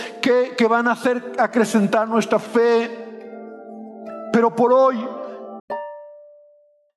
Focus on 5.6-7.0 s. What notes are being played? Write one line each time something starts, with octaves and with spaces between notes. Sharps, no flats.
D5 A#5